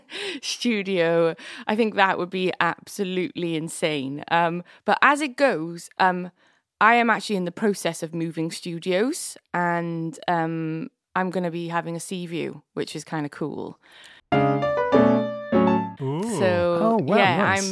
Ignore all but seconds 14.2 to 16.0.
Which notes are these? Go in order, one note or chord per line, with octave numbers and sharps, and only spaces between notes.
C#3 G#3 D4 F5
D5
B4
B2 A3 C#4 D5
A2 F#3 C#4 C#5
A5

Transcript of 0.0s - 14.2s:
studio. I think that would be absolutely insane. Um, but as it goes, um, I am actually in the process of moving studios, and um, I'm going to be having a sea view, which is kind of cool.